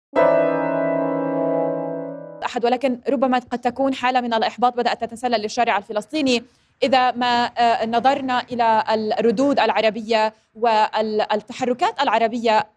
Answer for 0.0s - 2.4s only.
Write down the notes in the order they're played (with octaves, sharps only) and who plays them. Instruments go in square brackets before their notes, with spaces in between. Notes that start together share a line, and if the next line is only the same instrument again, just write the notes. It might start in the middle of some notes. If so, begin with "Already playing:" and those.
[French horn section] D#3 E3 C#4 [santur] D#4 B4 D5 [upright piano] C5 E5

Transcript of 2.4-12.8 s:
أحد ولكن ربما قد تكون حالة من الإحباط بدأت تتسلل للشارع الفلسطيني. إذا ما آه، نظرنا إلى الردود العربية والتحركات العربية